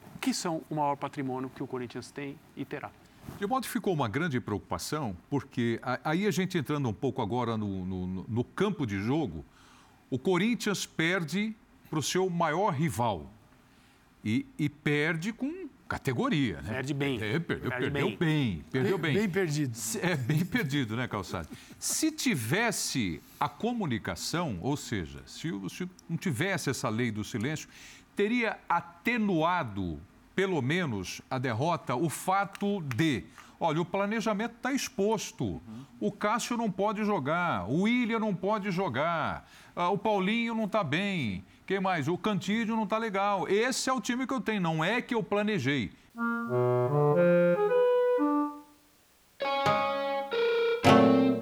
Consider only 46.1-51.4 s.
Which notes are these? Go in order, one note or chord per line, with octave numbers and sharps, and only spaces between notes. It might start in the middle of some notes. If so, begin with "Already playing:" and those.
A#3
B2
D3
F3
G#4
B4
D4
C#5 G#5
G#3
A#4 B4
A#2 F#3 A3 C4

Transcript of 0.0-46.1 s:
que são o maior patrimônio que o Corinthians tem e terá. De modo que ficou uma grande preocupação, porque aí a gente entrando um pouco agora no, no- no campo de jogo, o Corinthians perde para o seu maior rival. E, e perde com categoria, né? Perde bem. É, perdeu, Perde perdeu bem. bem. Perdeu bem. Bem perdido. É bem perdido, né, Calçado? Se tivesse a comunicação, ou seja, se, se não tivesse essa lei do silêncio, teria atenuado, pelo menos, a derrota, o fato de. Olha, o planejamento está exposto. O Cássio não pode jogar, o William não pode jogar, ah, o Paulinho não está bem. Quem mais? O Cantídio não está legal. Esse é o time que eu tenho. Não é que eu planejei.